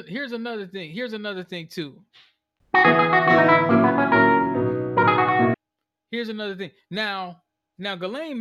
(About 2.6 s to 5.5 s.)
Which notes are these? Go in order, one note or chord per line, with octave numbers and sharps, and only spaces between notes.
F#4
E3 B3 E4 G#4
G#4
F#4
E3 B3 E4 F#4
D#4
E4
A#2 F#3 A#3 C#4 E4
B3
C#4
A#2 F#3 C#4 E4 A#4
B2 F#3 B3 D#4
B2 F#3 B3 D#4 A#4
G#4
F#4
F#4
B2 A#3 E4